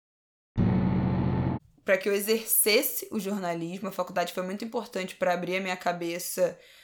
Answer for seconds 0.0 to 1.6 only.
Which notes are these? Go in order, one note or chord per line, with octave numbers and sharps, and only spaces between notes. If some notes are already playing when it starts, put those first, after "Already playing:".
F1 A#2 F#3 A3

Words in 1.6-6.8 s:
para que eu exercesse o jornalismo. A faculdade foi muito importante para abrir a minha cabeça